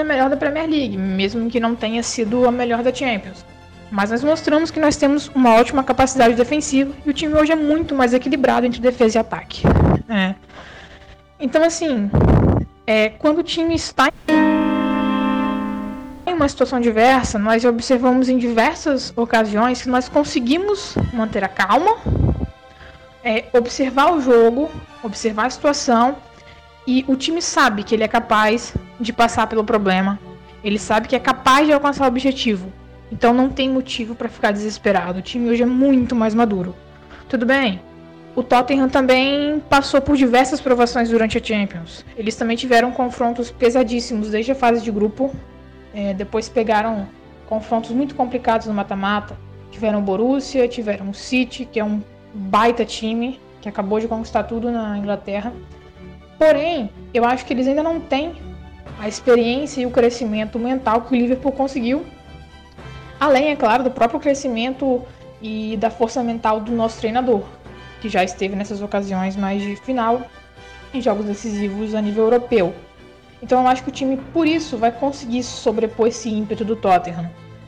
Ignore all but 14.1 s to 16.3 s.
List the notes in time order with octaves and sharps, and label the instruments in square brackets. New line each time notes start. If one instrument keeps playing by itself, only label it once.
[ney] G#3 [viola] C4 D4 [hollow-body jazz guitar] D#4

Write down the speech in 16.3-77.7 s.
em uma situação diversa, nós observamos em diversas ocasiões que nós conseguimos manter a calma, é, observar o jogo, observar a situação e o time sabe que ele é capaz de passar pelo problema, ele sabe que é capaz de alcançar o objetivo. Então não tem motivo para ficar desesperado. O time hoje é muito mais maduro. Tudo bem? O Tottenham também passou por diversas provações durante a Champions. Eles também tiveram confrontos pesadíssimos desde a fase de grupo. É, depois pegaram confrontos muito complicados no mata-mata. Tiveram o Borussia, tiveram o City, que é um baita time, que acabou de conquistar tudo na Inglaterra. Porém, eu acho que eles ainda não têm a experiência e o crescimento mental que o Liverpool conseguiu. Além, é claro, do próprio crescimento e da força mental do nosso treinador que já esteve nessas ocasiões mais de final em jogos decisivos a nível europeu. Então eu acho que o time, por isso, vai conseguir sobrepor esse ímpeto do Tottenham.